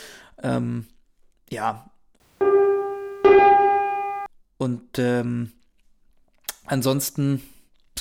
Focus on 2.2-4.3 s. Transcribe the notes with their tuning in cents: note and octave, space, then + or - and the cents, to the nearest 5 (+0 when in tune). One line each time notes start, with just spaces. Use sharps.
G4 +25
G4 +40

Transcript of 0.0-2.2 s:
Ähm, ja,